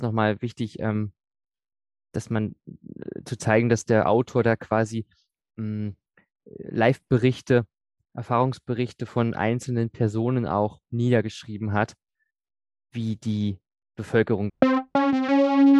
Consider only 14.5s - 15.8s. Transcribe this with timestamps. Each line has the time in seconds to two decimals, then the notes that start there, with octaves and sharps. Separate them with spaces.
14.62 C4
14.95 C#4
15.12 C4
15.28 C#4